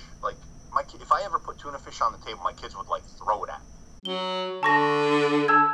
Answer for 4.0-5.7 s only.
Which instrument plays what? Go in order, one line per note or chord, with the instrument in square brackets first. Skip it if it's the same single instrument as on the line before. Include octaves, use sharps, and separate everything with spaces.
[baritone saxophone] F#3 [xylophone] G7
[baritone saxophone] D3 [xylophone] A5 C#6 A#6
[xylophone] A5 E6 G#6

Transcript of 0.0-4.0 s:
Like my ki- if I ever put tuna fish on the table, my kids would like throw it at me.